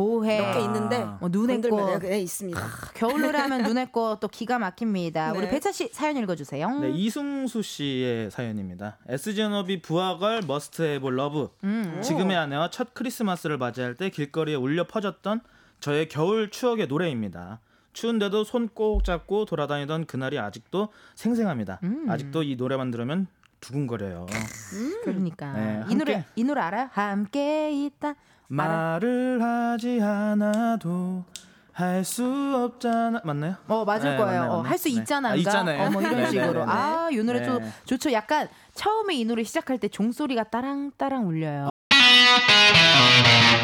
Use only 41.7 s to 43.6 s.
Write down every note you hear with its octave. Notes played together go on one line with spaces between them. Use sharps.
C#4
B3
G#3
E3
C#3
B2
A#2
A#2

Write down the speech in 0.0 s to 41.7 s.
고해. 몇 개 있는데 아. 뭐 눈의 꽃. 네, 있습니다. 겨울 노래 하면 눈의 꽃 또 기가 막힙니다. 네. 우리 배차 씨 사연 읽어주세요. 네, 이승수 씨의 사연입니다. SG워너비 브아걸 Must Have Love. 지금의 아내와 첫 크리스마스를 맞이할 때 길거리에 울려 퍼졌던 저의 겨울 추억의 노래입니다. 추운데도 손 꼭 잡고 돌아다니던 그날이 아직도 생생합니다. 아직도 이 노래만 들으면 두근거려요. 그러니까 네, 이 노래. 이 노래 알아요? 함께 있다. 알아? 말을 하지 않아도 할 수 없잖아 맞나요? 어 맞을 네, 거예요. 어, 맞네. 할수 네. 있잖아. 아, 있잖아요. 어, 뭐 이런 네, 식으로. 네, 네, 네. 아, 이 노래 또 네. 좋죠. 약간 처음에 이 노래 시작할 때 종소리가 따랑따랑 울려요.